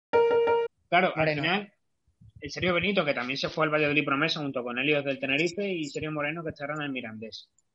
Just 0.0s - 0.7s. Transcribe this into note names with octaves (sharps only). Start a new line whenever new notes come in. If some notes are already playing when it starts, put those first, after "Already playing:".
A#4
A#4
A#4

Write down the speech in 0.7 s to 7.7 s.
Claro, al final el Sergio Benito, que también se fue al Valladolid Promesa junto con Helios del Tenerife y Sergio Moreno, que estarán en el Mirandés.